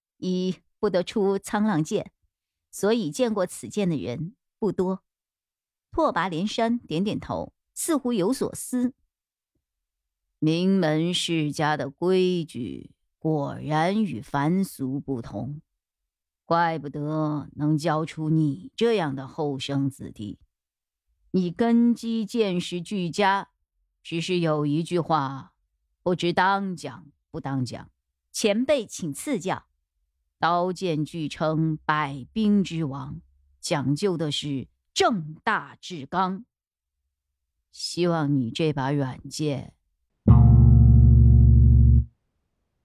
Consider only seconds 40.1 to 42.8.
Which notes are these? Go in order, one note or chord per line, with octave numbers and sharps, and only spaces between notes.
C#2 A#2 F3 A3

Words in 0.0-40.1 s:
一不得出沧浪剑。所以见过此剑的人不多。拓跋连山点点头，似乎有所思。名门世家的规矩果然与凡俗不同，怪不得能教出你这样的后生子弟。你根基见识俱佳，只是有一句话，不知当讲不当讲。前辈，请赐教。刀剑俱称百兵之王，讲究的是正大至刚。希望你这把软剑